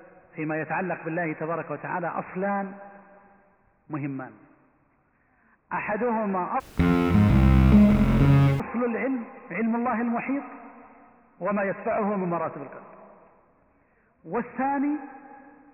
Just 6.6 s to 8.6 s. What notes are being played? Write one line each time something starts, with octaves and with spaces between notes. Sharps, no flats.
F2
G#2
C2
G#3
F1
C#3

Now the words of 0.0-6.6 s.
فيما يتعلق بالله تبارك وتعالى أصلان مهمان. أحدهما